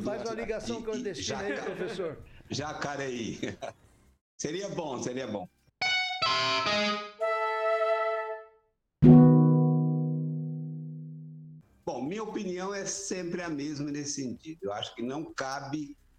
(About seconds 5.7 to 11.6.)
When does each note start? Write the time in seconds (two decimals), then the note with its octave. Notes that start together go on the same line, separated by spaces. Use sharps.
5.82 F#5
6.22 E5 C6
6.66 G#4 D#5
7.21 A4 E5
9.02 D#3 B3 F#4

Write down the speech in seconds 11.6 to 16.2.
Bom, minha opinião é sempre a mesma nesse sentido. Eu acho que não cabe